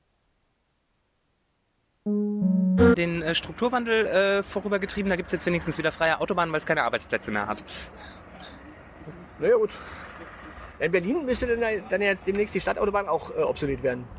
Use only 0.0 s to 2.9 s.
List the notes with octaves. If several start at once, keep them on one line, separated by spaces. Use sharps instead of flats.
G#3
F#3
F2 B3 C4 A#4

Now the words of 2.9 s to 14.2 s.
den äh, Strukturwandel äh, vorübergetrieben, da gibt's jetzt wenigstens wieder freie Autobahnen, weil es keine Arbeitsplätze mehr hat. Naja gut. In Berlin müsste dann, dann jetzt demnächst die Stadtautobahn auch äh, obsolet werden.